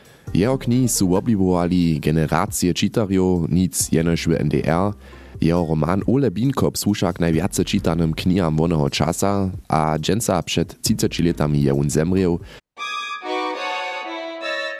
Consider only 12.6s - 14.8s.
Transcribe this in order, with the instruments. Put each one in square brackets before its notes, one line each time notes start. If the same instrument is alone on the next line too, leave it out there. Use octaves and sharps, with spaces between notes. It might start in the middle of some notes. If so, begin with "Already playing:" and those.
[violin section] D6 D#6 G#6
D#4 F#4 B4 C#6 D6
C5 C#5 F#5 A5 D#6
E4
C#5 D#5 E6 A6 A#6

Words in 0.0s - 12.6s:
Jeho knihy sú oblivovali generácie čitariov, nic jenož v NDR. Jeho román Ole Binkop słuszak najwiace czytanym kniham wonego czasa, a dżęca przed 30 latami je on zemriel